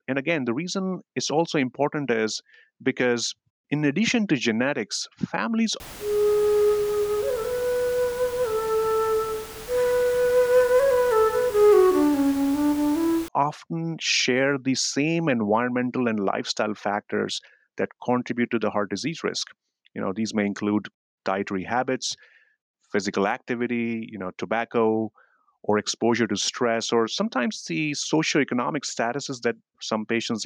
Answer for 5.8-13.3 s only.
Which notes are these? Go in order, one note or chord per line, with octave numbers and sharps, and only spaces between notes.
G#4
C#5
B4
A4
B4
A4
B4
C#5
B4
A4
B4
G#4
F#4
D4
C#4
C#4
D4
D4
E4